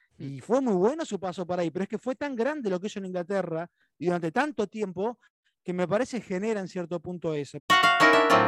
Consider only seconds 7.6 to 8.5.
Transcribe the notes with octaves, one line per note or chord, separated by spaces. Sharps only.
F#4 F5 F#5
F#4 F5
C#4 D#4 E4 A#4
D4 E5
A2 F#3 C4 D4 F4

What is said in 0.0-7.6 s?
Mm. Y fue muy bueno su paso para ahí, pero es que fue tan grande lo que hizo en Inglaterra y durante tanto tiempo que me parece genera en cierto punto eso.